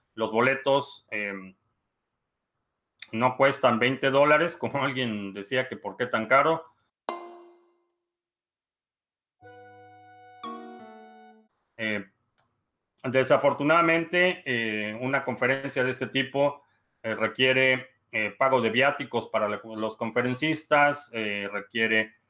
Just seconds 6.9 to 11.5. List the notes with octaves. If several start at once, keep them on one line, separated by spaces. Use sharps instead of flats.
F4
G#2 B4 F#5 F#6
A#3 D#4 E4 F#4 C#6 A#6
A3 A4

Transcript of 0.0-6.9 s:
Los boletos em, no cuestan 20 dólares, como alguien decía que por qué tan caro.